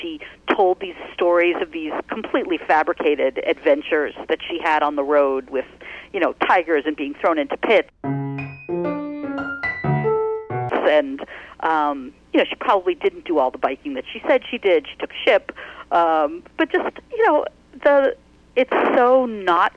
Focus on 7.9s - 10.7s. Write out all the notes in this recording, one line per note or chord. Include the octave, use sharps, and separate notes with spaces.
C#3
D#7
F3
D4
C#4
F6
B6
D2
A4
B2